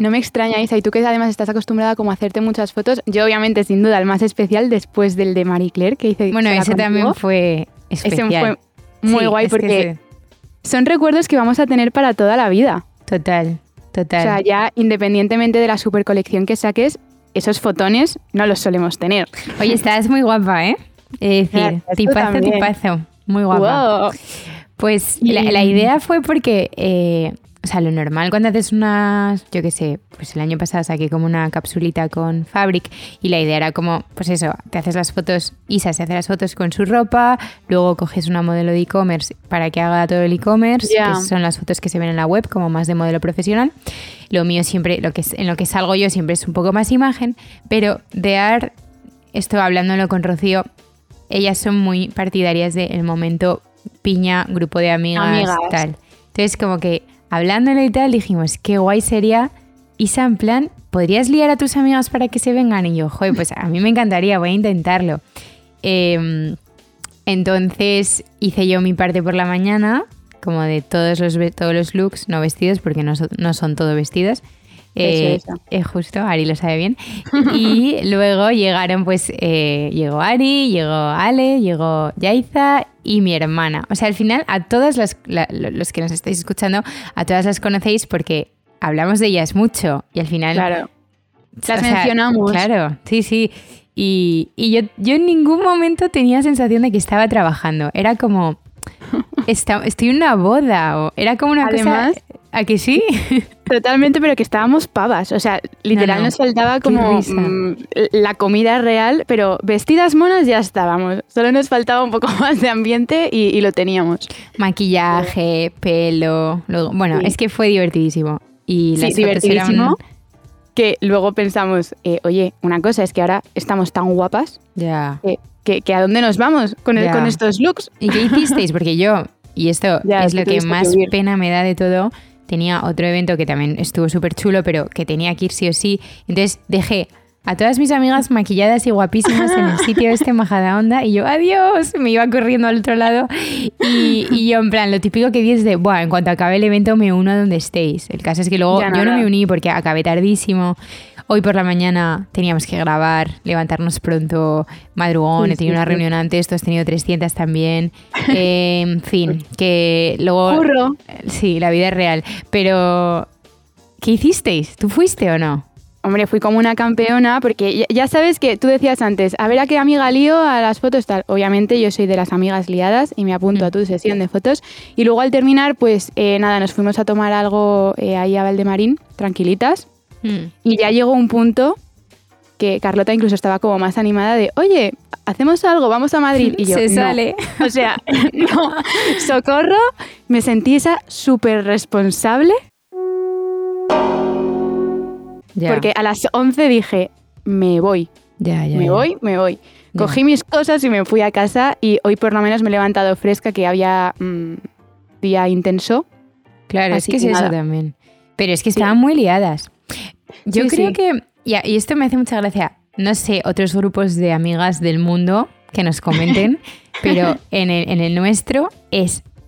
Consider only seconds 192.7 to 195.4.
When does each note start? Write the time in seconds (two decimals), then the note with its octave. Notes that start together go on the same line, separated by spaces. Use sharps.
192.94 F#4
193.90 F1 G3 D4 D#4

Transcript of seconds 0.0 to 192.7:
No me extraña, Isa, y tú que además estás acostumbrada como a hacerte muchas fotos, yo obviamente sin duda el más especial después del de Marie Claire que hice. Bueno, ese también fue especial. Ese fue muy guay porque son recuerdos que vamos a tener para toda la vida. Total, total. O sea, ya independientemente de la super colección que saques, esos fotones no los solemos tener. Oye, estás muy guapa, ¿eh? Es decir, tipazo, tipazo. Muy guapa. Pues la, idea fue porque eh, o sea, lo normal cuando haces unas, yo qué sé, pues el año pasado saqué como una capsulita con Fabric y la idea era como, pues eso, te haces las fotos, Isa se hace las fotos con su ropa, luego coges una modelo de e-commerce para que haga todo el e-commerce, que son las fotos que se ven en la web, como más de modelo profesional. Lo mío siempre, lo que en lo que salgo yo siempre es un poco más imagen, pero de art, esto hablándolo con Rocío, ellas son muy partidarias del momento piña, grupo de amigas, amigas. tal. Entonces como que hablándole y tal, dijimos, qué guay sería Isa, en plan, ¿podrías liar a tus amigas para que se vengan? Y yo, joder, pues a mí me encantaría, voy a intentarlo. Em, entonces hice yo mi parte por la mañana, como de todos los, todos los looks, no vestidos, porque no, no son todo vestidos. Eh, es justo, Ari lo sabe bien. Y luego llegaron, pues, eh, llegó Ari, llegó Ale, llegó Yaiza y mi hermana. O sea, al final, a todas las, los que nos estáis escuchando, a todas las conocéis porque hablamos de ellas mucho y al final. Claro. Las mencionamos. Claro, sí, sí. Y, y yo, yo en ningún momento tenía sensación de que estaba trabajando. Era como. estoy en una boda. O era como una Además, cosa. ¿A que sí? Totalmente, pero que estábamos pavas. O sea, literal nos faltaba como mm, la comida real, pero vestidas monas ya estábamos. Solo nos faltaba un poco más de ambiente y, lo teníamos. Maquillaje, pelo. bueno, es que fue divertidísimo. Y sí, divertidísimo. Que luego pensamos, eh, oye, una cosa es que ahora estamos tan guapas. Ya. Que, que, a dónde nos vamos con, con estos looks. ¿Y qué hicisteis? Porque yo, y esto es lo que más pena me da de todo, tenía otro evento que también estuvo súper chulo, pero que tenía que ir sí o sí. Entonces dejé a todas mis amigas maquilladas y guapísimas en el sitio este Majada Onda y yo, adiós, me iba corriendo al otro lado y, yo en plan, lo típico que dices de, bueno, en cuanto acabe el evento me uno a donde estéis. El caso es que luego yo no me uní porque acabé tardísimo. Hoy por la mañana teníamos que grabar, levantarnos pronto, madrugón, he tenido una reunión antes, tú has tenido 300 también. en fin, que luego... Curro. Sí, la vida es real. Pero, ¿qué hicisteis? ¿Tú fuiste o no? Hombre, fui como una campeona porque ya sabes que tú decías antes, a ver a qué amiga lío a las fotos tal. Obviamente yo soy de las amigas liadas y me apunto a tu sesión de fotos. Y luego al terminar, pues eh, nada, nos fuimos a tomar algo eh, ahí a Valdemarín, tranquilitas. Mm. Y ya llegó un punto que Carlota incluso estaba como más animada de, oye, hacemos algo, vamos a Madrid. Y yo, Se sale. O sea, no, socorro, me sentí esa súper responsable